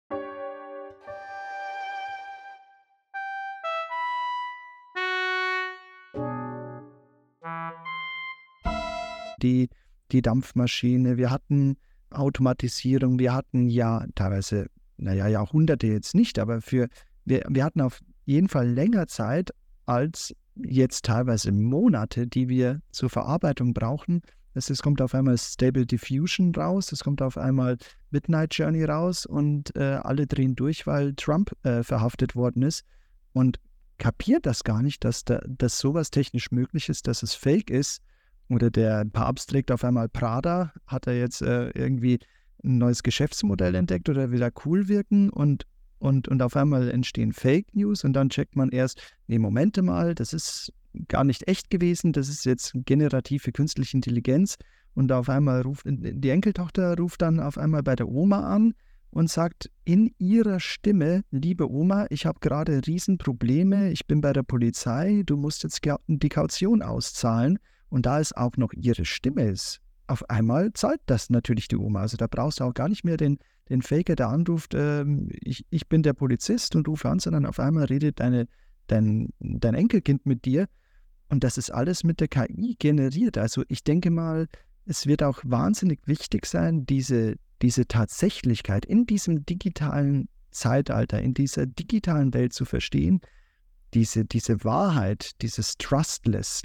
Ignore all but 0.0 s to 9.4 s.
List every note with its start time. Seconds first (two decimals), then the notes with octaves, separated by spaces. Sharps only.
0.10 D4 G4 C#5
1.07 D5 G5
3.14 G5
3.64 E5
3.91 B5
4.96 F#4
6.14 B2 D4 G#4 C#5
7.43 E3
7.85 C6
8.65 A3 D4 E5 F5 B5 E6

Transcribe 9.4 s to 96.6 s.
die die Dampfmaschine, wir hatten Automatisierung, wir hatten ja teilweise, naja, Jahrhunderte jetzt nicht, aber für, wir, wir hatten auf jeden Fall länger Zeit als jetzt teilweise Monate, die wir zur Verarbeitung brauchen. Es, es kommt auf einmal Stable Diffusion raus, es kommt auf einmal Midnight Journey raus und äh, alle drehen durch, weil Trump äh, verhaftet worden ist. Und kapiert das gar nicht, dass, da, dass sowas technisch möglich ist, dass es fake ist. Oder der Papst trägt auf einmal Prada, hat er jetzt äh, irgendwie ein neues Geschäftsmodell entdeckt oder will er cool wirken? Und, und, und auf einmal entstehen Fake News und dann checkt man erst, nee, Momente mal, das ist gar nicht echt gewesen, das ist jetzt generative künstliche Intelligenz und auf einmal ruft die Enkeltochter ruft dann auf einmal bei der Oma an und sagt in ihrer Stimme, liebe Oma, ich habe gerade Riesenprobleme, ich bin bei der Polizei, du musst jetzt die Kaution auszahlen und da es auch noch ihre Stimme ist, auf einmal zahlt das natürlich die Oma. Also da brauchst du auch gar nicht mehr den, den Faker, der anruft, ähm, ich, ich bin der Polizist und rufe an, sondern auf einmal redet deine, dein, dein Enkelkind mit dir. Und das ist alles mit der KI generiert. Also ich denke mal, es wird auch wahnsinnig wichtig sein, diese, diese Tatsächlichkeit in diesem digitalen Zeitalter, in dieser digitalen Welt zu verstehen, diese, diese Wahrheit, dieses Trustless